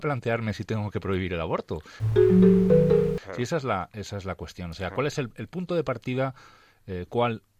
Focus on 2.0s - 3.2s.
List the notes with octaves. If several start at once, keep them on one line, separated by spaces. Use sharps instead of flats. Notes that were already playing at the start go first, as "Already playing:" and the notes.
Already playing: A2
F#4 G#4
F#3
G4 A4
D#3 A4 B4
G#4 A#4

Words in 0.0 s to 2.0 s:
plantearme si tengo que prohibir el aborto.